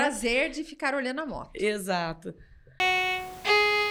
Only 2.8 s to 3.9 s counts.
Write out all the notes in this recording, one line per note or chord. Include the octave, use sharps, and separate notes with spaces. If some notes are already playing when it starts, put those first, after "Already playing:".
Already playing: F#4
G#4